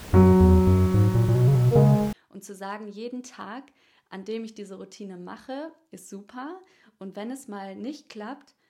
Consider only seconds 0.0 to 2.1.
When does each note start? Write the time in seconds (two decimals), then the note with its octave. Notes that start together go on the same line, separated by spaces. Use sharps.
0.13 F#2 F#3
0.40 E2
0.67 F#2
0.94 G#2
1.15 A#2
1.28 A#2
1.35 B2
1.48 C#3
1.55 B2
1.71 A#3
1.75 C#3 G#3